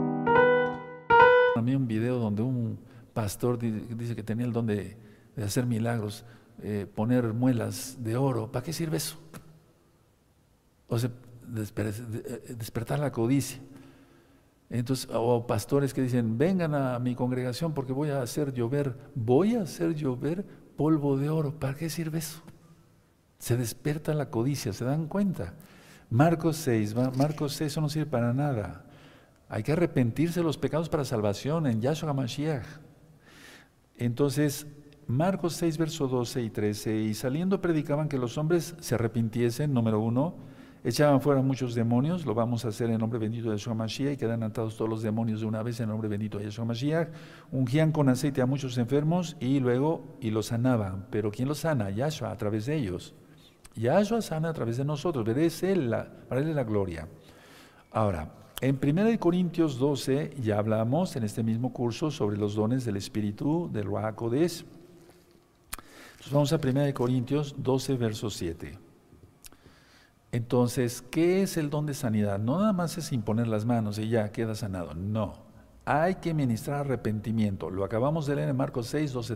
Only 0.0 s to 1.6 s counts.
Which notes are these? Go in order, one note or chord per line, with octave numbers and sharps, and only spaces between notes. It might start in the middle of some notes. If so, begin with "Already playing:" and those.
Already playing: D#3 G3 B3
A#4
B4
A#4
B4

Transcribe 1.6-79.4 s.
a mí un video donde un pastor dice que tenía el don de, hacer milagros, eh, poner muelas de oro. ¿Para qué sirve eso? O sea, eh, despertar la codicia. Entonces, o pastores que dicen, vengan a mi congregación porque voy a hacer llover, voy a hacer llover polvo de oro. ¿Para qué sirve eso? Se despierta la codicia, ¿se dan cuenta? Marcos 6, Marcos 6, eso no sirve para nada. Hay que arrepentirse de los pecados para salvación en Yahshua Mashiach. Entonces, Marcos 6, verso 12 y 13, y saliendo predicaban que los hombres se arrepintiesen, número uno, echaban fuera muchos demonios, lo vamos a hacer en nombre bendito de Yeshua Mashiach, y quedan atados todos los demonios de una vez en nombre bendito de Yeshua Mashiach, ungían con aceite a muchos enfermos y luego, y los sanaban. Pero ¿quién los sana? Yahshua, a través de ellos. Yahshua sana a través de nosotros, es Él, la, para Él la gloria. Ahora, en 1 Corintios 12 ya hablamos en este mismo curso sobre los dones del Espíritu del Ruach Entonces vamos a 1 Corintios 12, verso 7. Entonces, ¿qué es el don de sanidad? No nada más es imponer las manos y ya queda sanado. No. Hay que ministrar arrepentimiento. Lo acabamos de leer en Marcos 6, 12,